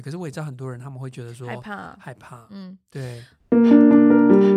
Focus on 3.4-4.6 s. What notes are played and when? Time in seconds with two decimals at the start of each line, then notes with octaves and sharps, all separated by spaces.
3.52 A#3
3.71 D4
3.91 D4
4.10 A#4
4.30 G3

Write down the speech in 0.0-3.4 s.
可是我也知道很多人他们会觉得说害怕害怕，嗯，对，